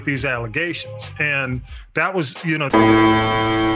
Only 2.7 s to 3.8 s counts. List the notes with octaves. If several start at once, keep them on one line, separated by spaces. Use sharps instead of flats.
A2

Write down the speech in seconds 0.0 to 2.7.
these allegations. And that was, you know,